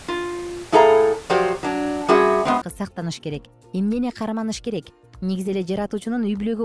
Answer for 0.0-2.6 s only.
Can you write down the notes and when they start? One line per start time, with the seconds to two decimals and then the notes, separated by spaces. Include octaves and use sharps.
0.08 F4
0.72 A2 E4 G#4 A4 F5 A#5
1.30 F3 F#3 F#4 G4 C5 D5
1.63 F#3 D4
2.08 G3 C4 C#4 F#4 G#4 E5
2.45 G#3 B3 C4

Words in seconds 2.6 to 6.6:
сактаныш керек эмнени карманыш керек? Негизи эле жаратуучунун үй бүлөгө